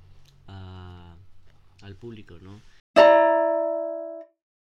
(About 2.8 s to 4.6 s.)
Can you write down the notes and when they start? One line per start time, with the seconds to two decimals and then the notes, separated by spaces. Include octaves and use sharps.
2.96 E4 D5 A#5